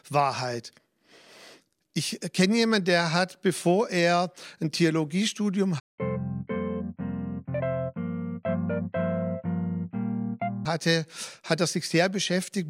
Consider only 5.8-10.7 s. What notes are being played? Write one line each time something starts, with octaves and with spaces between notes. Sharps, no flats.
F2 C3 G3 A4 C5
F2 C3 G3 A#3 A4 C5
F2 C3 G3 A#3
F2 C3
D5
C5 E5
G2 F3 A#3
G2 F3 A#3 C5 E5
A#4 D5
G2 F3 A#3 C5 E5
G2 F3 A#3
A#2 G3 A#3
A#2 G3 F5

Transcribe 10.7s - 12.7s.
hatte, hat er sich sehr beschäftigt